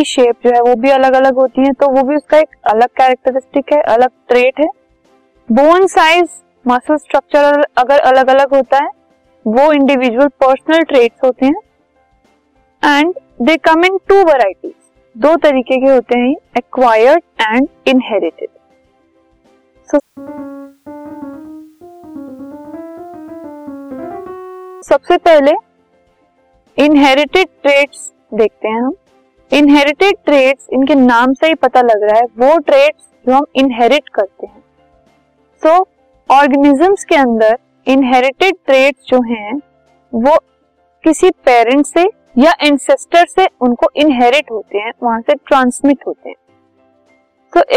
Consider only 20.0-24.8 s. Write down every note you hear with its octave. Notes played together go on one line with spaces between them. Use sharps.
C#4
D4
C#4
D4
D#4
D4
C#4
D#4
D#4
F4
D#4
C#4
C4
C#4
D4
D#4
E4
F4
D#4
E4
D4
C#4
C4
E4
F4
G4
F#4
F#4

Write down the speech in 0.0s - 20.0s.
शेप जो है वो भी अलग अलग होती है तो वो भी उसका एक अलग कैरेक्टरिस्टिक है, अलग ट्रेट है। बोन साइज़ मसल स्ट्रक्चर अगर अलग अलग होता है, वो इंडिविजुअल पर्सनल ट्रेट्स होते हैं। And they come in two varieties दो तरीके के होते हैं एक्वायर्ड एंड इनहेरिटेड सो